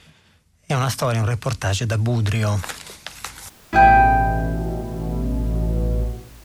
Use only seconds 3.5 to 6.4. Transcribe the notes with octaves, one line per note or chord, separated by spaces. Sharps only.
A1 B2 E4 G#4 G5